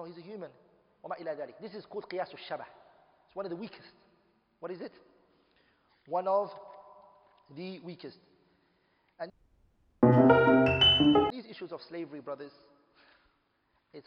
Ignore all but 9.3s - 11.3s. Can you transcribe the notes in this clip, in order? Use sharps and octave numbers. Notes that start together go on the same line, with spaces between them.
B2
C3
A#4
C3
E7
F#7
D3
G#4